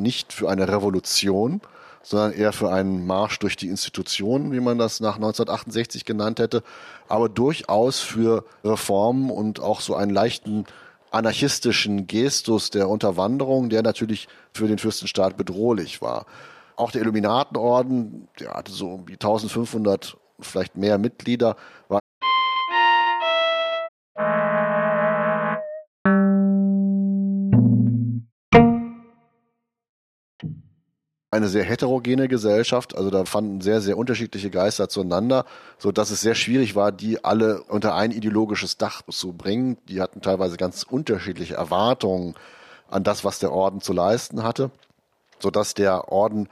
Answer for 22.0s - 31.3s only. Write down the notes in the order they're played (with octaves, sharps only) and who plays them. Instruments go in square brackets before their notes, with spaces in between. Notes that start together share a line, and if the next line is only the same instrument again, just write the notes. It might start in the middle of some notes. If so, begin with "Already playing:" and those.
[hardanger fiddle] C6
F4 A#5
E5
[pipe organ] E3 G#3 A3 [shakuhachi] D#5
[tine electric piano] G3
[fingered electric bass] A#2 A3 B3
[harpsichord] A#3 D6